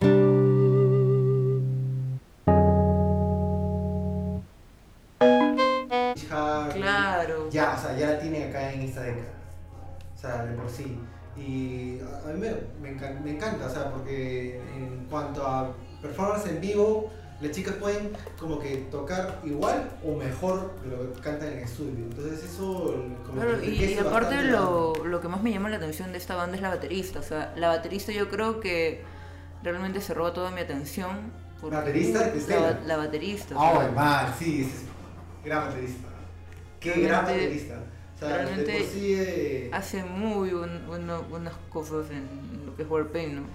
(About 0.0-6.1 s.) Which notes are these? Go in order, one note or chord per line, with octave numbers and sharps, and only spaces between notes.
C3 G3 D4 G4
F2 D3 F#3 G#4 D#5 G#5
B3 B4 D#5 G#5
D4
C5
B3